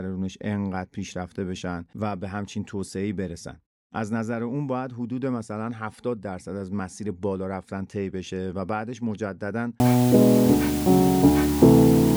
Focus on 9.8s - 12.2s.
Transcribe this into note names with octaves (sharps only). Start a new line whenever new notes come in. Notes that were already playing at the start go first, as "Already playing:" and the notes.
Already playing: B2
G#3 B3 D4
D2
C#3 F#3
D2
C3 E3 A3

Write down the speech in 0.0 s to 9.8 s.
رونش انقدر پیشرفته بشن و به همچین توسعه برسن. از نظر اون باید حدود مثلا 70 درصد از مسیر بالا رفتن طی بشه و بعدش مجددا